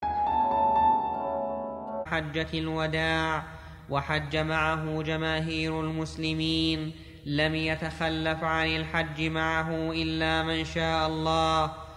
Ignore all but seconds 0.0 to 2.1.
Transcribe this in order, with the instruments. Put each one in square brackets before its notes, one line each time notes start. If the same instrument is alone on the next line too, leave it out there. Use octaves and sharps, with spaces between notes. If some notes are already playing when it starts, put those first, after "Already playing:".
[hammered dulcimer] B2 [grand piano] G#5
[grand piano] A5
[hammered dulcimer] A3 C#4 E4
[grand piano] A5
[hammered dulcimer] B2 [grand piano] A5
[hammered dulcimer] A3 C#4 E4
B2
A3 C#4